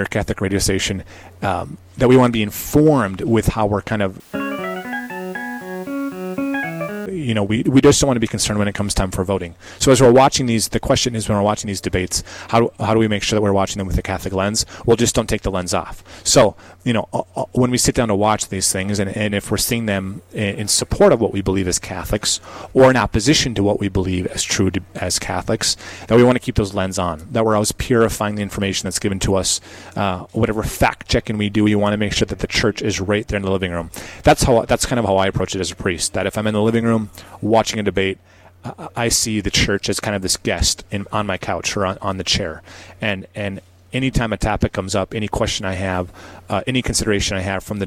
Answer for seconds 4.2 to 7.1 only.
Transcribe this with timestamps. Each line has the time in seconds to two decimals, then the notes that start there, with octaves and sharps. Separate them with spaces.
4.34 G#3 C#4
4.40 C#5
4.51 D5
4.58 F#3
4.64 E5
4.76 F#5
4.85 B3
4.93 G#5
5.10 F#3 A5
5.35 B3 G#5
5.61 F#3
5.87 C#4
6.12 F#3
6.38 C#4
6.54 G#5
6.63 E3 F#5
6.81 D5
6.89 G#3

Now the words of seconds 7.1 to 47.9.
you know, we, we just don't want to be concerned when it comes time for voting. So as we're watching these, the question is when we're watching these debates, how do, how do we make sure that we're watching them with a Catholic lens? Well, just don't take the lens off. So, you know, uh, uh, when we sit down to watch these things, and, and if we're seeing them in, in support of what we believe as Catholics or in opposition to what we believe as true to, as Catholics, that we want to keep those lens on, that we're always purifying the information that's given to us. Uh, whatever fact checking we do, we want to make sure that the church is right there in the living room. That's how that's kind of how I approach it as a priest. That if I'm in the living room watching a debate, I see the church as kind of this guest in, on my couch or on, on the chair, and and anytime a topic comes up, any question I have, uh, any consideration I have from the